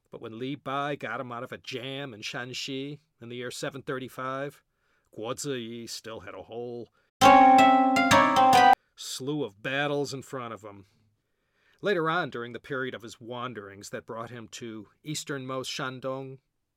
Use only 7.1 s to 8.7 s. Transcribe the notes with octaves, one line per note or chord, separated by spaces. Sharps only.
C4 C#4 C#5
E5
F5
D#4 E4 C#5 D5
C4
B3 G5 B5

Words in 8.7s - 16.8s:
slew of battles in front of him. Later on, during the period of his wanderings that brought him to easternmost Shandong,